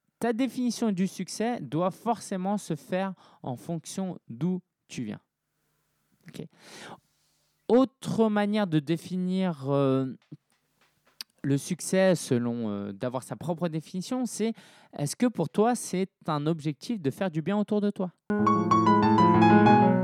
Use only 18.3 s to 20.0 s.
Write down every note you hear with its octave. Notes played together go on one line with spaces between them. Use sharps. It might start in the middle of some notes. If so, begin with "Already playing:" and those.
Already playing: G#3
A2
C#6
F3
A2 C#6
G#3 B5
A2 A5
F3 B5
A2
G#5
G#3
B2 G#5
F#3